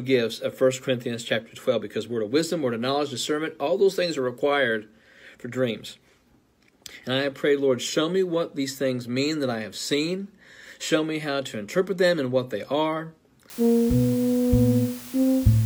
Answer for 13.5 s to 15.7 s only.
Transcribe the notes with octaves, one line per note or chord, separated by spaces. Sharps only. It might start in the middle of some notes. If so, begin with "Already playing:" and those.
A#3
B2 B3
A#2
C4
A2